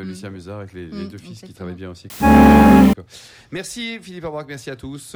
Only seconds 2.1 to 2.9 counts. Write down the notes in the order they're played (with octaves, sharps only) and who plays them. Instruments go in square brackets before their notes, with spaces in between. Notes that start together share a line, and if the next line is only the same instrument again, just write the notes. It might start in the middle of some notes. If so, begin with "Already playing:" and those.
[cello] D2 [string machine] G3 C4 [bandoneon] C#4 G#5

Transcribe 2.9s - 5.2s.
Quoi. Merci Philippe Arbrac, merci à tous.